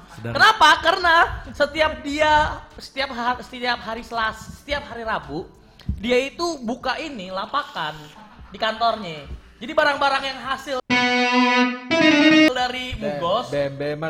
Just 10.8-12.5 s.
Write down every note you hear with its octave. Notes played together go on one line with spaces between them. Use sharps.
B3
E4
D#4
D4
D#4
D#4